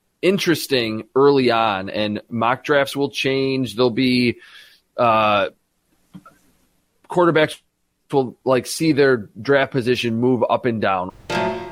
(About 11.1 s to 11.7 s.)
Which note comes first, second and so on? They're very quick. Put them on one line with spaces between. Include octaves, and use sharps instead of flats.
F3 F#3 A2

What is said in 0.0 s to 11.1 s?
interesting early on, and mock drafts will change. There'll be uh, quarterbacks will like see their draft position move up and down